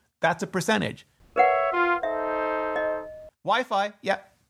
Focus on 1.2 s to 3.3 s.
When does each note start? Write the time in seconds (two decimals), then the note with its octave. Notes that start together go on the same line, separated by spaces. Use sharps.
1.36 A#4 B4 C#5 E5 F#5
1.73 F4
2.03 D#4 A4 C5 E5
2.76 D#5